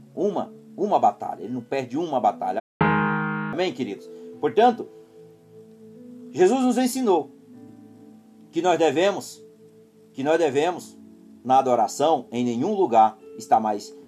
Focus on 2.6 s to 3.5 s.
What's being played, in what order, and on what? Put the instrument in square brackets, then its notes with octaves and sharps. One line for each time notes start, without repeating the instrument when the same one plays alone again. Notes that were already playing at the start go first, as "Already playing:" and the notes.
[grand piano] D#3 G#3